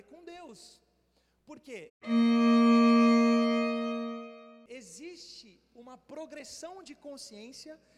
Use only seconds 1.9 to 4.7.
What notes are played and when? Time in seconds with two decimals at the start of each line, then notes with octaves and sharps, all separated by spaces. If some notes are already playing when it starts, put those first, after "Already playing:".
2.03 A#3 D#5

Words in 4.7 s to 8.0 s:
existe uma progressão de consciência